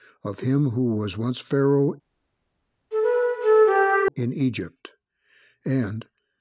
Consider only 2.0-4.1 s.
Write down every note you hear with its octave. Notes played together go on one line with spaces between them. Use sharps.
A4
B4
A4
G4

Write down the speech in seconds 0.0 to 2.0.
of him who was once Pharaoh